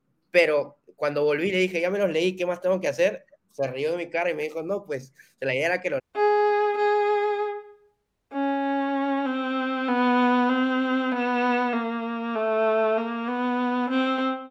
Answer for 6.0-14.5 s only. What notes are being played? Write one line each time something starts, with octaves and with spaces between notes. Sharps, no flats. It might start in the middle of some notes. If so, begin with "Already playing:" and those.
G#4
G#4
C#4
C4
B3
C4
B3
A#3
A3
A#3
B3
C4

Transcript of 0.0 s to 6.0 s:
Pero cuando volví le dije, ya me los leí, ¿qué más tengo que hacer? Se rió de mi cara y me dijo, no, pues la idea era que lo